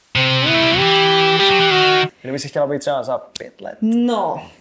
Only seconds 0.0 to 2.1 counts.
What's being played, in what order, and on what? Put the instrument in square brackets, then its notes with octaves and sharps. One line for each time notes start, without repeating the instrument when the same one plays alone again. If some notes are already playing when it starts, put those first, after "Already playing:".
[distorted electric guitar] C3 [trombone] C4
[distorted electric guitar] B3 [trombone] E4
[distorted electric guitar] A3
G3
F#3
[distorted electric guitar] E3 [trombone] G4
[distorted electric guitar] G3 [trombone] G4
[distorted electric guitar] F#3
E3
[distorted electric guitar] D#3 [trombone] F#4